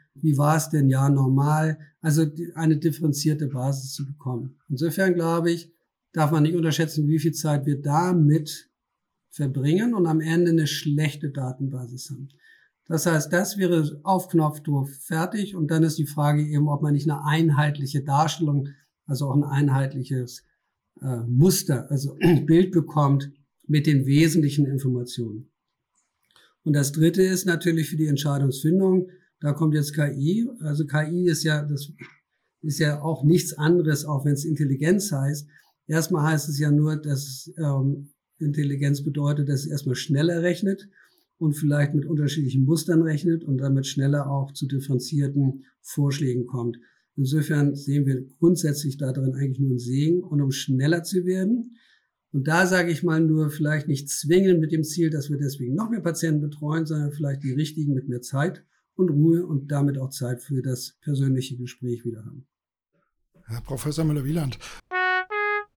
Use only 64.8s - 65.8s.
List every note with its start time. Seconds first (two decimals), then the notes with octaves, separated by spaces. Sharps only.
64.92 F#4
65.31 G#4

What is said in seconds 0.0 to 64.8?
Wie war es denn? Ja, normal. Also eine differenzierte Basis zu bekommen. Insofern glaube ich, darf man nicht unterschätzen, wie viel Zeit wir damit verbringen und am Ende eine schlechte Datenbasis haben. Das heißt, das wäre auf Knopfdruck fertig und dann ist die Frage eben, ob man nicht eine einheitliche Darstellung, also auch ein einheitliches äh, Muster, also Bild bekommt mit den wesentlichen Informationen. Und das dritte ist natürlich für die Entscheidungsfindung, da kommt jetzt KI. Also KI ist ja, das ist ja auch nichts anderes, auch wenn es Intelligenz heißt. Erstmal heißt es ja nur, dass ähm, Intelligenz bedeutet, dass es erstmal schneller rechnet und vielleicht mit unterschiedlichen Mustern rechnet und damit schneller auch zu differenzierten Vorschlägen kommt. Insofern sehen wir grundsätzlich darin eigentlich nur einen Segen. Und um schneller zu werden, und da sage ich mal nur, vielleicht nicht zwingen mit dem Ziel, dass wir deswegen noch mehr Patienten betreuen, sondern vielleicht die richtigen mit mehr Zeit und Ruhe und damit auch Zeit für das persönliche Gespräch wieder haben. Herr Professor Müller-Wieland,